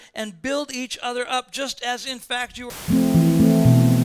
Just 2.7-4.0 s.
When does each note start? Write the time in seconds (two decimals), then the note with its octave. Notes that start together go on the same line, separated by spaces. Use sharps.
2.88 F3 A3 C4
3.14 E3
3.40 A3 C4
3.65 B2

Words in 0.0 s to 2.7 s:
and build each other up, just as in fact you